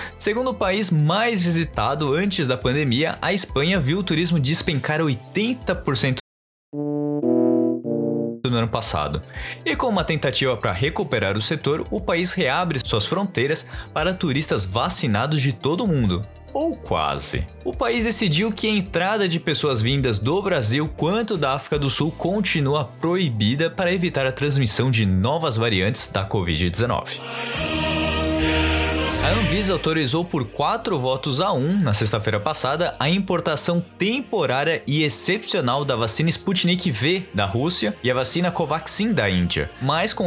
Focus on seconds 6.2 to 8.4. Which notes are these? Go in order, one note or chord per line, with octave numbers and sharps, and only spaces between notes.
D3
B2 E4
A#2 D3